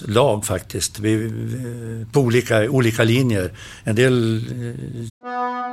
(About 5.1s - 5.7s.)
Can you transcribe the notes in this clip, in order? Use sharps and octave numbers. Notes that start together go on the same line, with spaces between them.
B3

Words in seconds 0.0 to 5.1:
lag faktiskt, vi, på olika, olika linjer. En del eh,